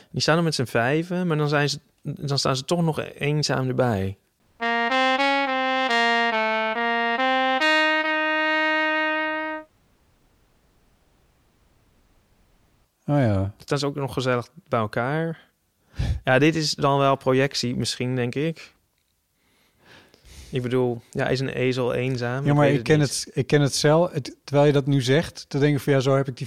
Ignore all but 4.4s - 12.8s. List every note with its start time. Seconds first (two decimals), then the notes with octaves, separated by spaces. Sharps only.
4.61 A#3
4.90 C4
5.19 C#4
5.47 C4
5.89 A#3
6.32 A3
6.75 A#3
7.18 C4
7.60 D#4
8.04 D#4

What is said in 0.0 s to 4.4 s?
Die staan er met z'n vijven, maar dan, zijn ze, dan staan ze toch nog eenzaam erbij.